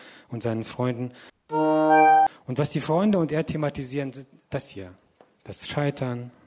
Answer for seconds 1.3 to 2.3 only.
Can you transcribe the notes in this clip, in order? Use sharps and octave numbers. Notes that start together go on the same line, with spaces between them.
D#3 A#4
G5